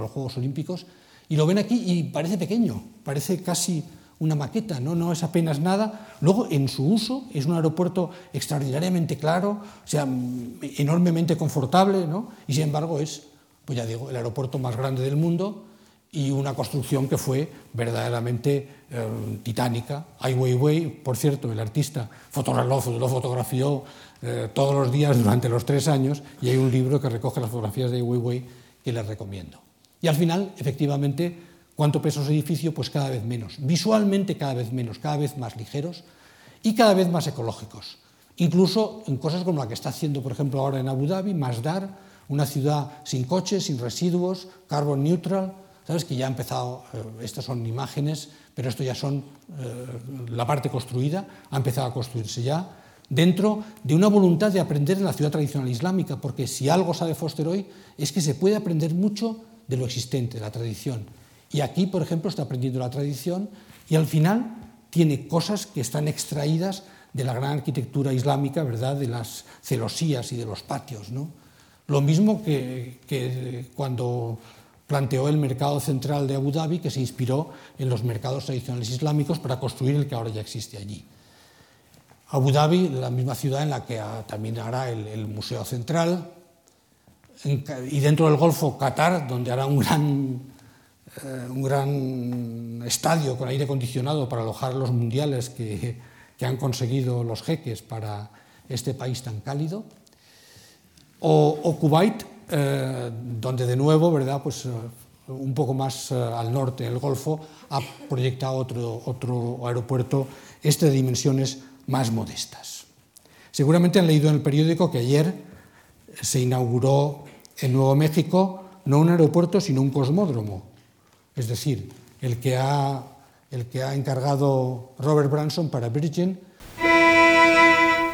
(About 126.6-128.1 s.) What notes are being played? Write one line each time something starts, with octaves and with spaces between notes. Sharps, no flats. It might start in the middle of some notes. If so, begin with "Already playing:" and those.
E4 B4